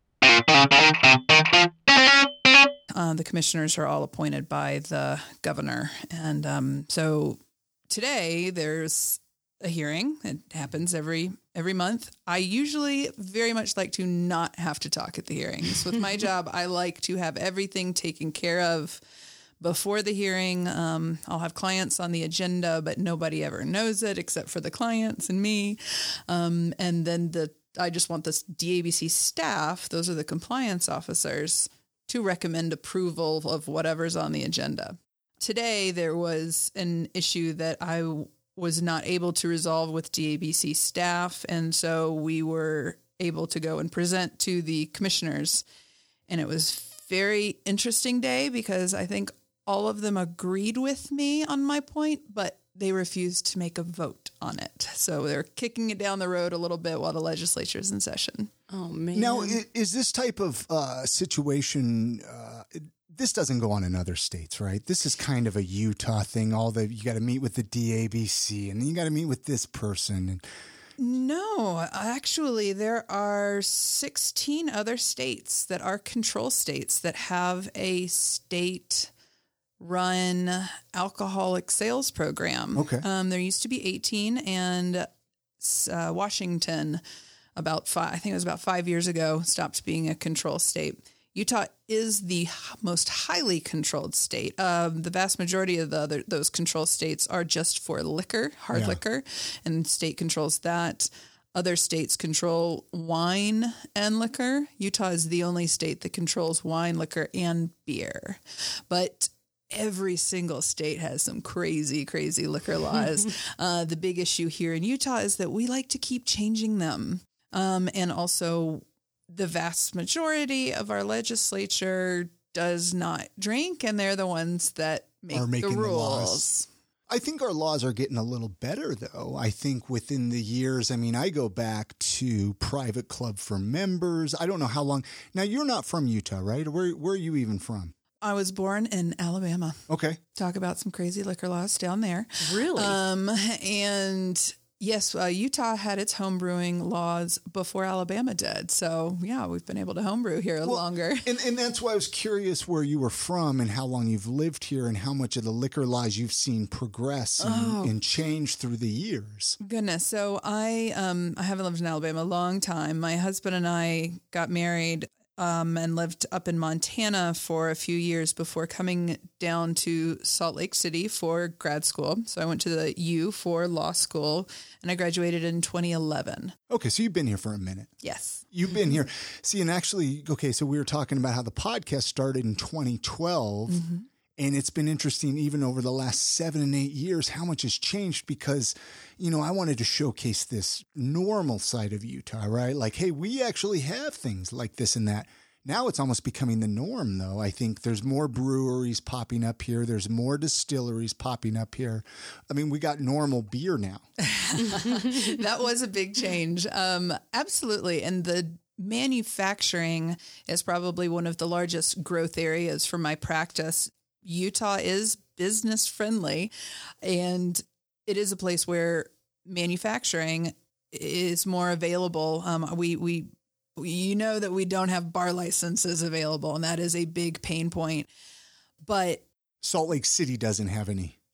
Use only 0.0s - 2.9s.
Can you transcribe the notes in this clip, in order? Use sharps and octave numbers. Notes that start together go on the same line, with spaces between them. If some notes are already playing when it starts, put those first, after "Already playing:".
C3
A#2
D#3
C#3
C#3
D#3
C3
D#3
F3
C#4
C4
C#4
C4
C#4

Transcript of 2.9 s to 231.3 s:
Uh, the commissioners are all appointed by the governor. And um, so today there's a hearing it happens every every month. I usually very much like to not have to talk at the hearings. With my job i like to have everything taken care of before the hearing. Um, I'll have clients on the agenda, but nobody ever knows it except for the clients and me. Um, and then the I just want this DABC staff, those are the compliance officers, to recommend approval of whatever's on the agenda. Today, there was an issue that I was not able to resolve with DABC staff. And so we were able to go and present to the commissioners. And it was very interesting day because I think all of them agreed with me on my point, but they refused to make a vote on it. So they're kicking it down the road a little bit while the legislature is in session. Oh man! Now, is this type of uh, situation? Uh, this doesn't go on in other states, right? This is kind of a Utah thing. All the you got to meet with the DABC, and then you got to meet with this person. And, no, actually, there are 16 other states that are control states that have a state run alcoholic sales program. Okay. Um, there used to be 18 and uh, Washington about five, I think it was about five years ago, stopped being a control state. Utah is the most highly controlled state. Um, the vast majority of the other, those control states are just for liquor, hard yeah. liquor, and state controls that. Other states control wine and liquor. Utah is the only state that controls wine, liquor, and beer. But every single state has some crazy, crazy liquor laws. uh, the big issue here in Utah is that we like to keep changing them. Um, and also, the vast majority of our legislature does not drink, and they're the ones that make Are making the rules. The I think our laws are getting a little better, though. I think within the years, I mean, I go back to private club for members. I don't know how long. Now, you're not from Utah, right? Where, where are you even from? I was born in Alabama. Okay. Talk about some crazy liquor laws down there. Really? Um, and yes, uh, Utah had its homebrewing laws before Alabama did. So yeah, we've been able to homebrew here well, longer. And, and that's why I was curious where you were from and how long you've lived here and how much of the liquor laws you've seen progress and, oh. and change through the years. Goodness. So I um I haven't lived in Alabama a long time. My husband and I got married um, and lived up in Montana for a few years before coming down to Salt Lake City for grad school. So I went to the U for law school and I graduated in 2011. Okay, so you've been here for a minute. Yes. You've been here. See, and actually, okay, so we were talking about how the podcast started in 2012. Mm-hmm. And it's been interesting, even over the last seven and eight years, how much has changed because, you know, I wanted to showcase this normal side of Utah, right? Like, hey, we actually have things like this and that. Now it's almost becoming the norm, though. I think there's more breweries popping up here. There's more distilleries popping up here. I mean, we got normal beer now. that was a big change. Um, absolutely. And the manufacturing is probably one of the largest growth areas for my practice. Utah is business friendly and it is a place where manufacturing is more available. Um, we, we, you know that we don't have bar licenses available, and that is a big pain point. But Salt Lake City doesn't have any.